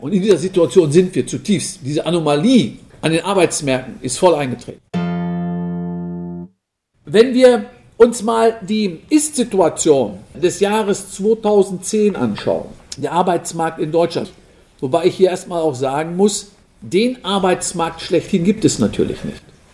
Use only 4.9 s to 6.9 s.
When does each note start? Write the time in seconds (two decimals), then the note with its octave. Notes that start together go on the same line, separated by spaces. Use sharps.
4.93 F2 F3 A4 F5